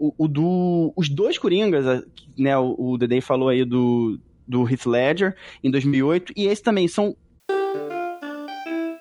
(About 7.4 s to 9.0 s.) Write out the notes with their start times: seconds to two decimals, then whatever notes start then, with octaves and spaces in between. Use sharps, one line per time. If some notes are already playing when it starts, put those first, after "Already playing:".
7.49 G4
7.74 D3
7.90 F4
8.22 D4
8.48 G5
8.66 E4